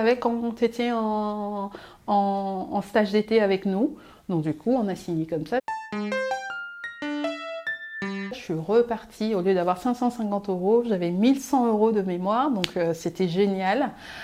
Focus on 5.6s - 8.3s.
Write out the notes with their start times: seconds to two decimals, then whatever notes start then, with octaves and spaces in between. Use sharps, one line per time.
5.68 A5
5.92 G#3
6.12 C5
6.31 G5
6.50 F6
6.84 A#6
7.02 D4
7.24 E5
7.67 A6
8.02 G3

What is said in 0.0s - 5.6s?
avais quand tu en stage d'été avec nous. Donc du coup, on a signé comme ça.